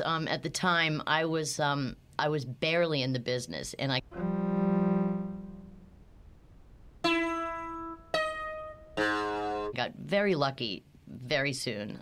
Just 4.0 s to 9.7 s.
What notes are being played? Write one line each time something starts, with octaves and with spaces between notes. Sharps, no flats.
F3 G3
E4
D#5
G#2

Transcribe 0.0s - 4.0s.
Um, at the time, I was um, I was barely in the business, and I